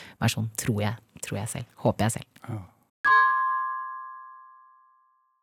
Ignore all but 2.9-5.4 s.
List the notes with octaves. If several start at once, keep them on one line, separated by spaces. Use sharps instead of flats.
C6 D6 G#6